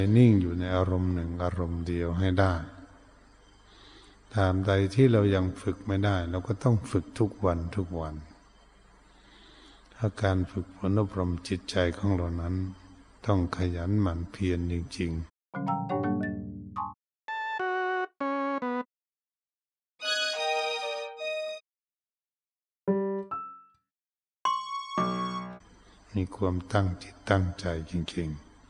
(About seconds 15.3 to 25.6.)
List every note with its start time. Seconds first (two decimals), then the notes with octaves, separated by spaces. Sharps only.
15.54 B2 D3 F#3 G3 C#4
15.67 A#2 F3 F5 G5 A#5 E6
15.89 G2 A#2 D4 G4 C#5 F#5
16.03 F#3 G3 A#3 D4 A4 F#5
16.21 D#2 A6
16.76 G#5 A5 C6 C#6 D#6
17.28 A5
17.59 F#4
18.21 C#4
18.62 B3
20.02 D#5 D#6 F#6 G#6
20.37 A#4 G5 D#6
20.82 D5
21.20 D#5 D#6
22.88 G3
23.31 E6
24.45 C6 C#6
24.98 B1 D6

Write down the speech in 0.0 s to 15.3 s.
นิ่งอยู่ในอารมณ์หนึ่งอารมณ์เดียวให้ได้ตามใดที่เรายังฝึกไม่ได้ เราก็ต้องฝึกทุกวันทุกวันถ้าการฝึกฝนอบรมจิตใจของเรานั้นต้องขยันหมั่นเพียรจริง